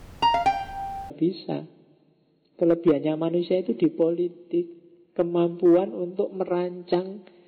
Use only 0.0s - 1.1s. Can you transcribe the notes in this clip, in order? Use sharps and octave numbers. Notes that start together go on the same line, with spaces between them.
A#5
F5
G5